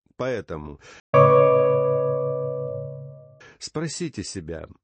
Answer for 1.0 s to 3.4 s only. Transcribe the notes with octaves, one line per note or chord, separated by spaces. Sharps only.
A2 C#3 B4 C#5 D#5 D6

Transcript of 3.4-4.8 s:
спросите себя,